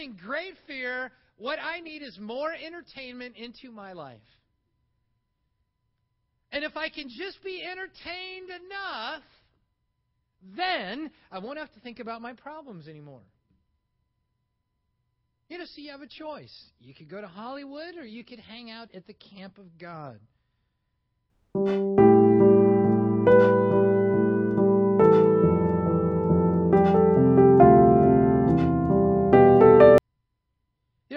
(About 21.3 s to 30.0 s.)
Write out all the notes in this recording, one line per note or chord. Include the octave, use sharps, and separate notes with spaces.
G3
A2 G4
G3
A2
G3 B4
G3
A2
G3
E3 A4
F2
E3
F2
G3 G4
A4
C3
G4
D2 F4
C3
E2
G3
B2 G4
A4
D5